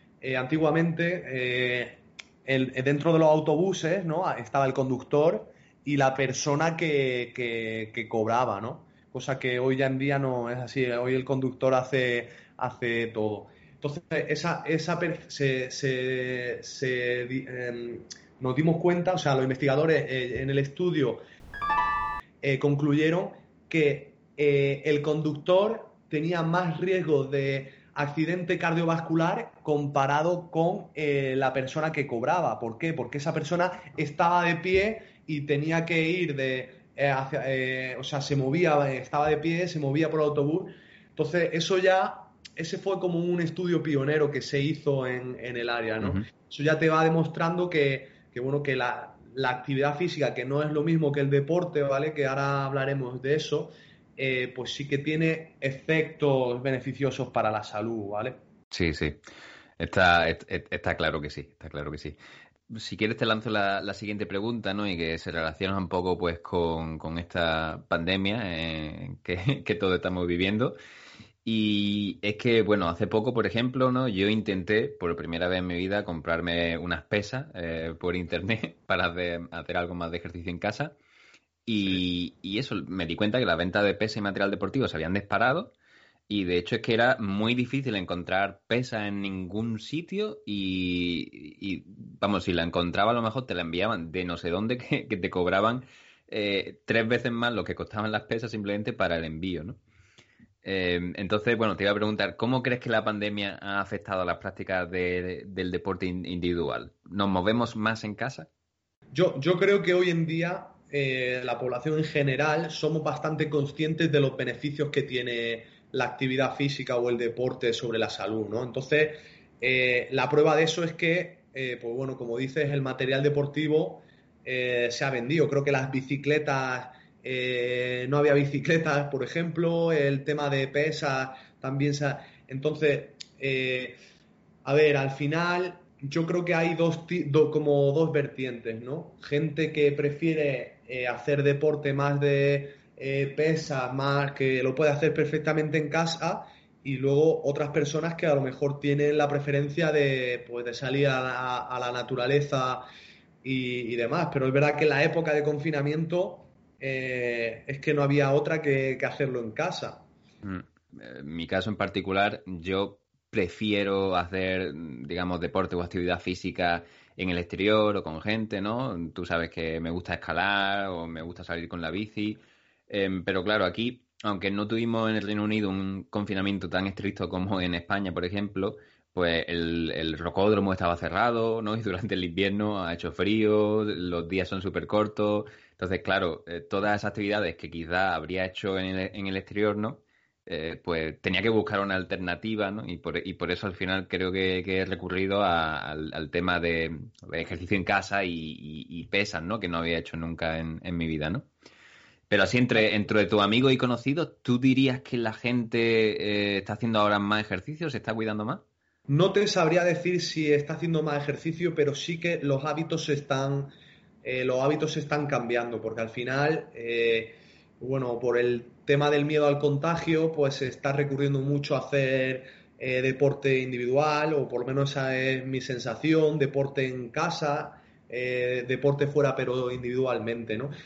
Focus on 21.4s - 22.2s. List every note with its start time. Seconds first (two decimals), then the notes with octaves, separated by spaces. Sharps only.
21.54 G#6
21.62 D6
21.69 A5
21.77 B5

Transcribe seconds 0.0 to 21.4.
eh, antiguamente, dentro de los autobuses, ¿no? Estaba el conductor y la persona que, que- cobraba, ¿no? Cosa que hoy ya en día no es así. Hoy el conductor hace, hace todo. Entonces, esa, esa em, nos dimos cuenta, o sea, los investigadores eh, en el estudio